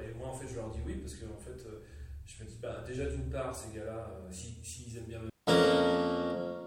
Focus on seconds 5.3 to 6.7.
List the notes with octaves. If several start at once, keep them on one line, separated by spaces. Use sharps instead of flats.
F2 A#3 C#4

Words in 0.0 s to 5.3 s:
Et moi, en fait, je leur dis oui, parce que en fait, euh, je me dis, bah, déjà d'une part, ces gars-là, euh, si- s'ils aiment bien ma